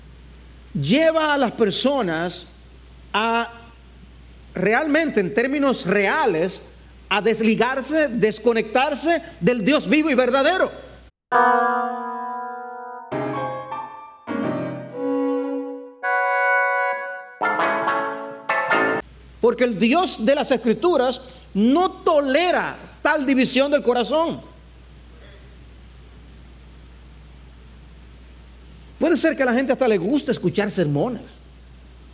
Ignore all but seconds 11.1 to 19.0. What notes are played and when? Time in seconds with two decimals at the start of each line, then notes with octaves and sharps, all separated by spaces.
11.32 A#3 B3
13.12 D2 C3 D#4 G#4
13.33 C5 G#5 C#6
13.71 A5 D6
14.27 G#2 A#3 C#4
14.43 C3 F3 D4 D#4
14.91 C#4 B4
16.03 B4 C#5 F#5
17.41 G#2 A4 F5
17.59 E3 G#3 A3 C#4
17.87 A3 C#4
18.49 C5 C#5 E5 G#5 A5
18.70 A1 C3 D#4 A4 F5 A5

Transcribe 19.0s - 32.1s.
Porque el Dios de las Escrituras no tolera tal división del corazón. Puede ser que a la gente hasta le guste escuchar sermones.